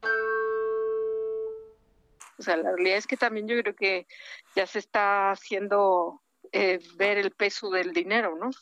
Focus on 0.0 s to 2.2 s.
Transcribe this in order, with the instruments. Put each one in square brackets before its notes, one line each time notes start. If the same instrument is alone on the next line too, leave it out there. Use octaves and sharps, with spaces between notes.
[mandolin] A3 A4 F#6 G6